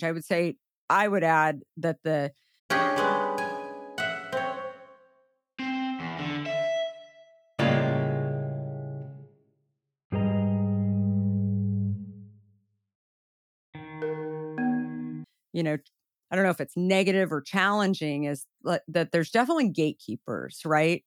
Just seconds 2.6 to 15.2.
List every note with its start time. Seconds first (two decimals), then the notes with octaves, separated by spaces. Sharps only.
2.70 C#4 D4 G4 G#4 D#5
2.96 G3 G#3 B3
3.38 G#5
3.98 E5 F#5
4.32 C4 C#5
5.59 C4
6.00 E2
6.18 D3
6.46 E5
7.59 A2 C#3 G3 G#3 A#3 F4
10.12 G#2 G3 G#4 B4 D#5 A#5
13.75 D#3
14.02 A#4
14.58 B3